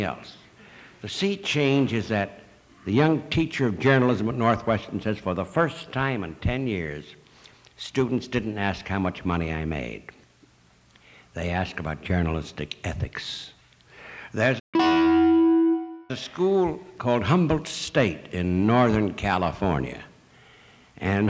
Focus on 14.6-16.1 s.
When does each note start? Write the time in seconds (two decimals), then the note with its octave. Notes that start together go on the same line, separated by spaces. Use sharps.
14.75 E4 F#5